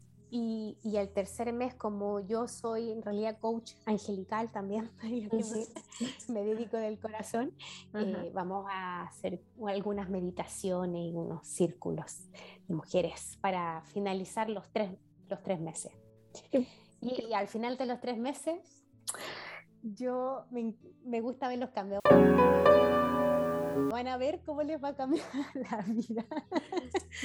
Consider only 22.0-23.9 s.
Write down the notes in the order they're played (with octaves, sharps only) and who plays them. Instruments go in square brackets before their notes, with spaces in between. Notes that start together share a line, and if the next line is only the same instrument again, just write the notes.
[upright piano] D5
E2 C#3 F#3 C#5
B4
D5
C#3